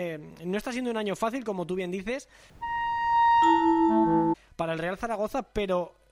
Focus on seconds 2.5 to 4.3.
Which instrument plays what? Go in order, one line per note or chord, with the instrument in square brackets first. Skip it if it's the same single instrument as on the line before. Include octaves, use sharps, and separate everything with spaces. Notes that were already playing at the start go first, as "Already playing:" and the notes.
[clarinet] A#5
[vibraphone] E4 A5
[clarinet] A3
E3